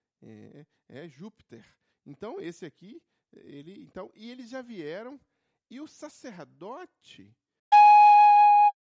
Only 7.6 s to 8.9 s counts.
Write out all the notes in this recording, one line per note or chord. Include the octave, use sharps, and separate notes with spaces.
G#5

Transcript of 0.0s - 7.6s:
É, é Júpiter. Então esse aqui, ele, então e eles já vieram e o sacerdote